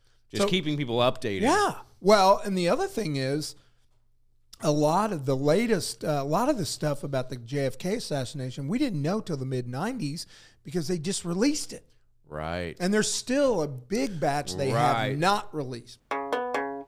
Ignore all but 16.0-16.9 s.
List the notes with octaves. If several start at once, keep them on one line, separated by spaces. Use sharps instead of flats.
C#3
B3
C#3